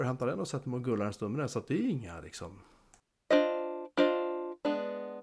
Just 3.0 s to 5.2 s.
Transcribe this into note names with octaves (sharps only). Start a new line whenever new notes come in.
D4 F4 C5 D#5
D4 F4 C5 D#5
G#3 B3 D4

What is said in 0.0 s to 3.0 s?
och hämtar den och sätter mig och gullar en stund med den. Så att det är inga, liksom,